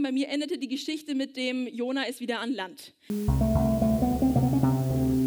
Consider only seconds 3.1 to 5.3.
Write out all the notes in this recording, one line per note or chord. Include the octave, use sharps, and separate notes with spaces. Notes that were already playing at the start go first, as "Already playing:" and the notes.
Already playing: G#3
C2
A3
C2
D2 A3
B3
D2
C4
C3 A#3
B3
C#4
C3 C4
D2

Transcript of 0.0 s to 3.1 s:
Bei mir endete die Geschichte mit dem Jona ist wieder an Land.